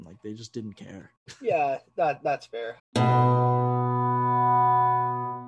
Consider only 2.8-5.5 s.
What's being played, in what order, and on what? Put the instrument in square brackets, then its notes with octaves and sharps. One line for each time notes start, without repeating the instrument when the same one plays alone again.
[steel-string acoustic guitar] B2 [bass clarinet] B3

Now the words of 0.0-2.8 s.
Like they just didn't care. Yeah, that that's fair.